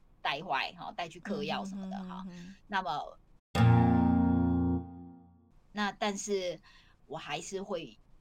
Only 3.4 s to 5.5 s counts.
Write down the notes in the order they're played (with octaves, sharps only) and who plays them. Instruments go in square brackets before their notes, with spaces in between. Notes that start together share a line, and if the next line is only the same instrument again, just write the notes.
[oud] F2 A#2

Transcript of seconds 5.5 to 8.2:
那但是我还是会